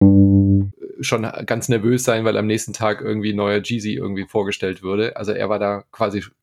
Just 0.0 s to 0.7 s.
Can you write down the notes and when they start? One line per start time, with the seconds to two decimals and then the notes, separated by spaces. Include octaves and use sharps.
0.01 G2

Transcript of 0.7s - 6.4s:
schon ganz nervös sein, weil am nächsten Tag irgendwie neuer Jeezy irgendwie vorgestellt würde. Also er war da quasi